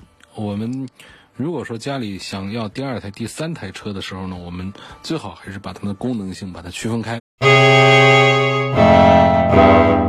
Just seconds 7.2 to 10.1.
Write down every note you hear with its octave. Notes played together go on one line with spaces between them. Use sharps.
C3 G#4 C#5
F2 G#2 A3
E2 G2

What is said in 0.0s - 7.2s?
我们如果说家里想要第二台、第三台车的时候呢，我们最好还是把它的功能性把它区分开。